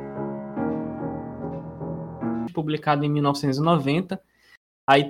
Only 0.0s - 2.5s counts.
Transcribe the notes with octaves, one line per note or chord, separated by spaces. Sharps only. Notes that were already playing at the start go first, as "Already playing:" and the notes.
Already playing: C#2 C#3 G#3
C#2 C#3 G#3
E1 D#2 D#3 A#3 C#4
E1 D#2 D#3 A#3 C#4
E1 D#2 C#3
E1 D#2 C#3
A#2 A#3 E4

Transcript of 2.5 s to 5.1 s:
publicado em 1990. Aí